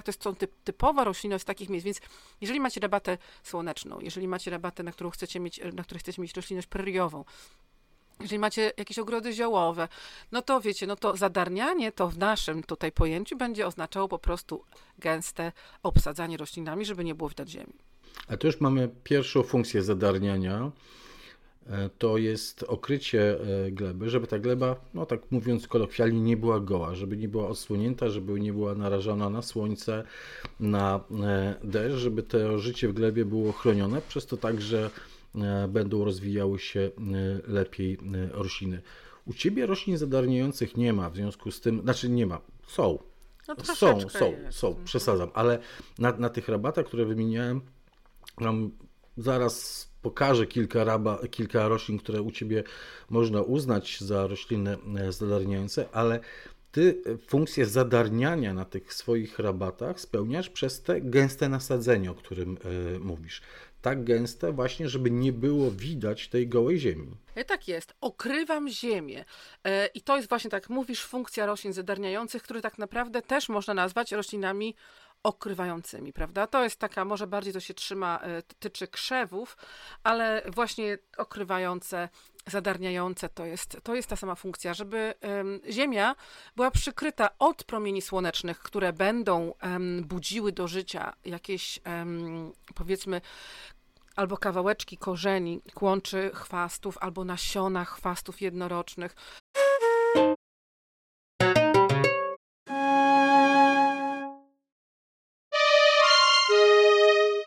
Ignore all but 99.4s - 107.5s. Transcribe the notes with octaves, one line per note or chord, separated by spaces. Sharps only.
C#5
A#4
D#4 C5 A5
F#3
D#4
G3
C#3
C#5
C#4 G#5
D5 D#5
C6 C#6 F6 C7
G#4 D#5